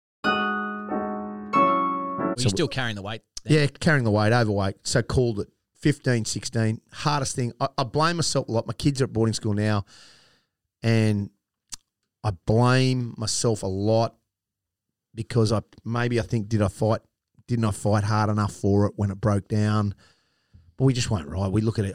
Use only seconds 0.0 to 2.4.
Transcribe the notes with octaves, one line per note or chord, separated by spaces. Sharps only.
G#3 D#4 F#4 A4 D#6 F#6
G#3 D#4 F#4 A4
F#3 C#4 E4 A4 C#6 E6
F#3 C#4 E4 A4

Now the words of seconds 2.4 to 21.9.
Well, you're still carrying the weight. Yeah, carrying the weight, overweight. So called it 15, 16. Hardest thing. I, I blame myself a lot. My kids are at boarding school now, and I blame myself a lot because I maybe I think did I fight didn't I fight hard enough for it when it broke down? But we just weren't right. We look at it.